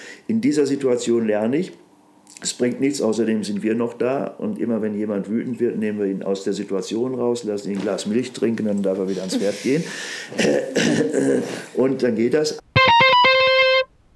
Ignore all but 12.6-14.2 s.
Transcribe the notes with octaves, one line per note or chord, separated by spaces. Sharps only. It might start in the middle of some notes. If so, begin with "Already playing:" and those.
C5
A#5
C5
B5
C5